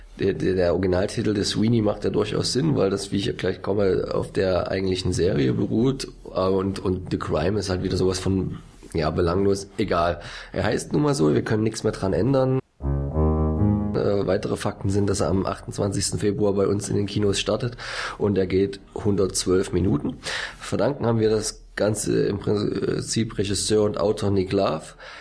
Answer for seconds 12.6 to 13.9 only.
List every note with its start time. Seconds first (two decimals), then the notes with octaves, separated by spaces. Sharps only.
12.80 C#2
13.12 D#2
13.56 G#2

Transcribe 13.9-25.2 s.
Äh, weitere Fakten sind, dass er am 28. Februar bei uns in den Kinos startet und er geht 112 Minuten. Verdanken haben wir das Ganze im Prinzip Regisseur und Autor Nick Love,